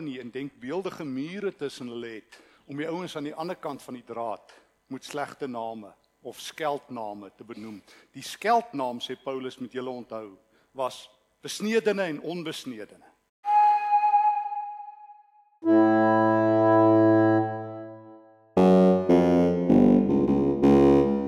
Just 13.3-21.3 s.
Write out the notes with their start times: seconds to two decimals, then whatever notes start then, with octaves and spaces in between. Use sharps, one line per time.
13.45 G#5
15.65 A2 E4
18.57 F#2
19.09 F2
19.69 G1
20.09 C#2
20.27 C#2
20.63 C#2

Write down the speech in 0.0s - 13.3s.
nie en denk beeldige mure tussen hulle het om die ouens aan die ander kant van die draad met slegte name of skeldname te benoem. Die skeldnaam sê Paulus met julle onthou was besnedene en onbesnedene.